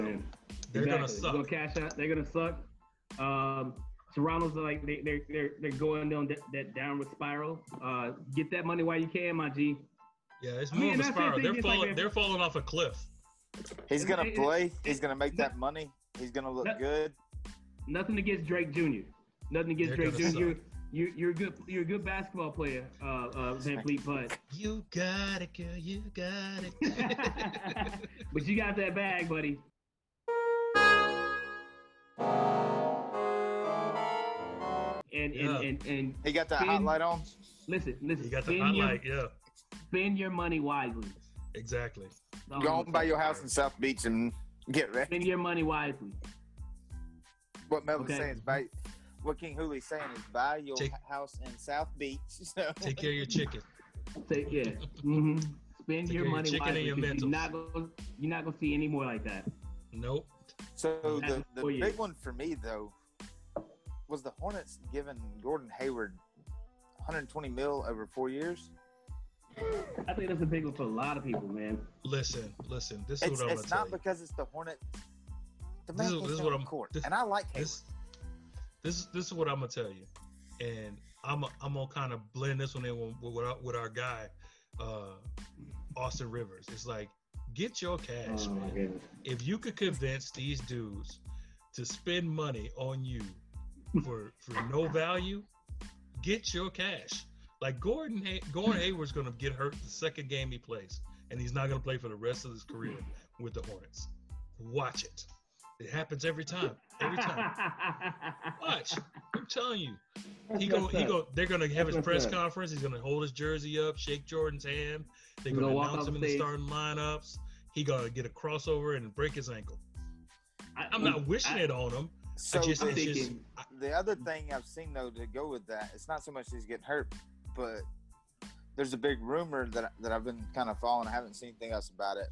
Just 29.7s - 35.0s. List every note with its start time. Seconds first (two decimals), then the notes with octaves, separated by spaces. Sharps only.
30.28 A#4
30.75 C#2 G#4
32.19 C3 D#3 F#3 G#3 A#3 B3
33.13 G#3 F#4 G#4 C5
33.63 D#3 G#3 A3 E4 D6
33.95 A4 A#4 F5 B5
34.37 F2 A2
34.60 D2 F#3 G3 F#4 C6